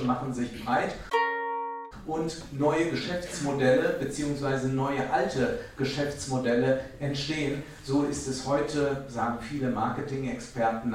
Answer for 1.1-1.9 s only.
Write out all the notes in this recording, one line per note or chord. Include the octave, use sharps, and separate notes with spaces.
C#4 A#4